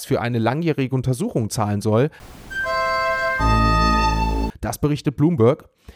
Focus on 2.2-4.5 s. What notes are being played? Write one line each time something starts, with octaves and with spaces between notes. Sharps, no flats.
G6
C5 E5
A1 D#5 A5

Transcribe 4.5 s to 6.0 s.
Das berichtet Bloomberg.